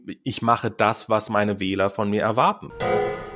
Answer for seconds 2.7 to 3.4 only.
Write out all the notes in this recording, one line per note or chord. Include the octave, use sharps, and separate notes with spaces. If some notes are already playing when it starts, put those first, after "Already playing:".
Already playing: A#4
A2 F3 G#3 B3